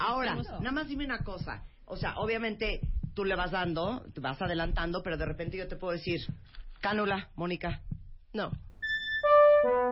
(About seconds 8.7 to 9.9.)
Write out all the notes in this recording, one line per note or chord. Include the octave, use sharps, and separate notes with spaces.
A6
D5
B3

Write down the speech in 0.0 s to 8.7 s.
Ahora, nada más dime una cosa. O sea, obviamente tú le vas dando, te vas adelantando, pero de repente yo te puedo decir, cánula, Mónica. No,